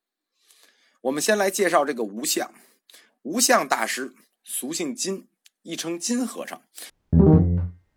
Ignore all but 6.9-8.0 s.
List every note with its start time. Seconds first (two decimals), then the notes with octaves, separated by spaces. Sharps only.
7.13 E2
7.20 G3
7.26 D#3
7.33 F2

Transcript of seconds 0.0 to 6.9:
我们先来介绍这个无相。无相大师，俗姓金，亦称金和尚。